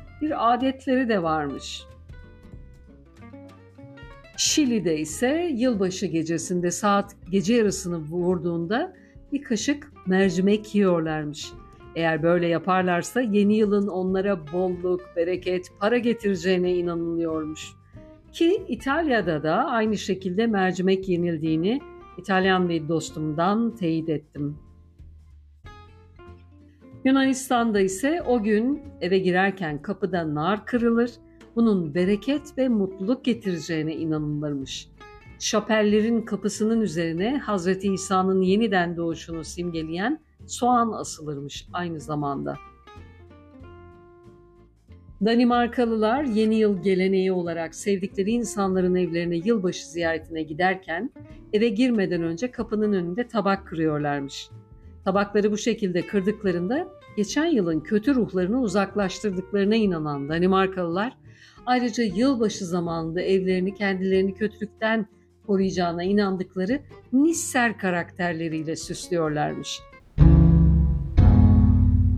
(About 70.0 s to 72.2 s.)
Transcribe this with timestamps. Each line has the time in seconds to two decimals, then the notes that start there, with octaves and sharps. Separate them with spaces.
70.18 G1 C#2 C3 E3
71.17 A1 F2 G#2 B2